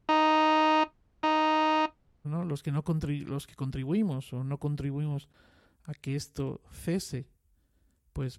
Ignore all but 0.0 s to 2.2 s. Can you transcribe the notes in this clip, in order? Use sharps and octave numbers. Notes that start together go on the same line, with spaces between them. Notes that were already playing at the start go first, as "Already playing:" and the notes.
D#4
D#4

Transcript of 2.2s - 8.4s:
¿no? Los que no los que contribuimos o no contribuimos a que esto cese, pues